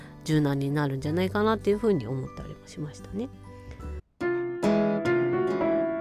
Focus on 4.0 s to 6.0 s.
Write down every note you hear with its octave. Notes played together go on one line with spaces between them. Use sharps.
C3 F4
E3 G#3 C#4 E4
C3 F4
F#4
E3 G#3 C#4
E4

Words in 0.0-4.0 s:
柔軟になるんじゃないかなっていうふうに思ったりもしましたね。